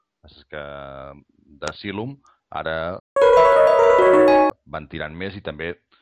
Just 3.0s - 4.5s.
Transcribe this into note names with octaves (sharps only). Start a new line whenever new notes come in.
C#5
A#4 B4
B4
E5
C#5
A#4 D#5
C#5 E5
A#4
E5
B4
F#4 C#5
D#4 C#5
G#5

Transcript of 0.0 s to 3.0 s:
És que d'Asylum ara